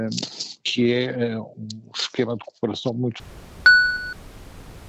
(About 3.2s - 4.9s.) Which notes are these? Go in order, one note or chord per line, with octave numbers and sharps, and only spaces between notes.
F#6